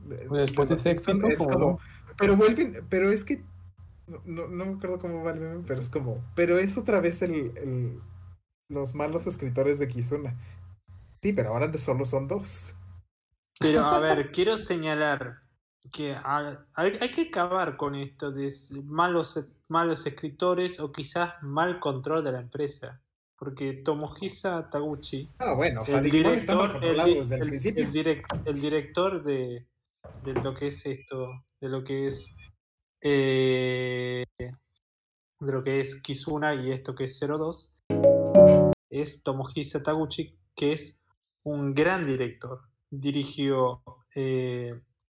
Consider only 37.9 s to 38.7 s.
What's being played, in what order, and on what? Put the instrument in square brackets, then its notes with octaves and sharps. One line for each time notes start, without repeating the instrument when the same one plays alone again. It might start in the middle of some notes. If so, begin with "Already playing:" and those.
Already playing: [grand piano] G#2 E3 G#3 C#4 G#4
[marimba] C#5
[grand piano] F#2 D3 F#3 [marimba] D5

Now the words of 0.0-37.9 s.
de- Pues después de de sexo, ¿no? es Como-. Pero vuelven. Pero es que. No, no, no me acuerdo cómo va el meme, pero es como. Pero es otra vez el, el- los malos escritores de Kizuna. Sí, pero ahora solo son dos. Pero a ver, quiero señalar que hay, hay que acabar con esto de malos, malos escritores o quizás mal control de la empresa. Porque Tomohisa Taguchi, Ah, bueno, o sea, el Digimon está mal director, el, desde el, el- principio. el direc- el director de, de lo que es esto, de lo que es eh, de lo que es Kizuna y esto que es 02,